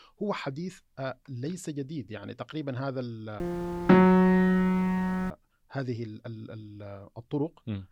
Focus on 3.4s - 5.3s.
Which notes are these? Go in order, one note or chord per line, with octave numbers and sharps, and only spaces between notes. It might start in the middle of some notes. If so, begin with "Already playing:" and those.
Already playing: F3
F#3